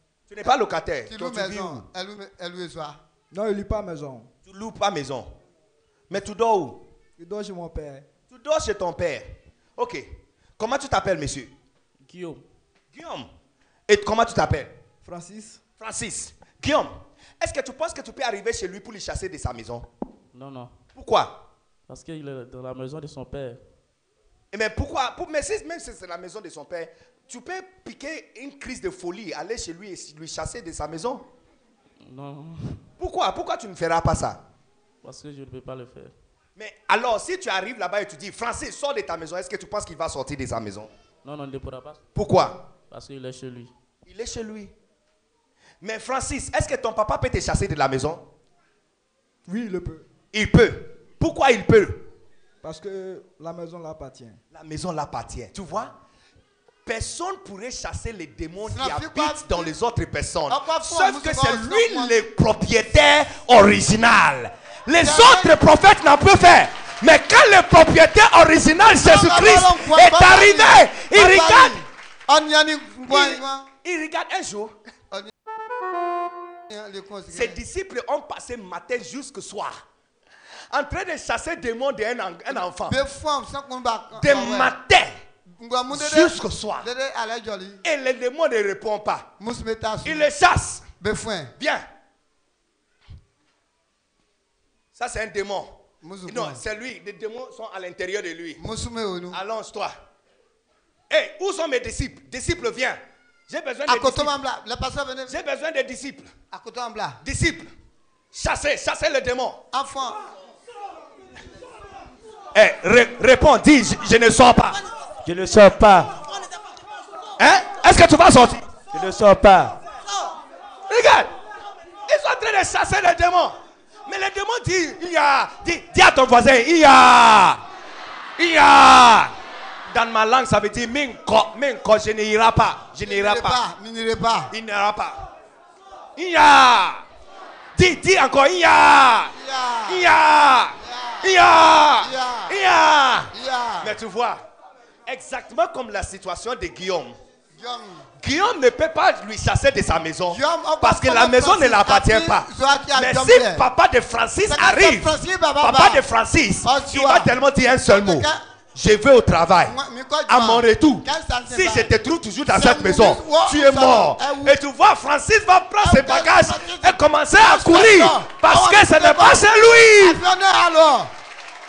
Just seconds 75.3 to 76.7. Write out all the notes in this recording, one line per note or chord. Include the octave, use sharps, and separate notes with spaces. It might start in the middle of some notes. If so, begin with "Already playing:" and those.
A4
A4
B4
F#4
F4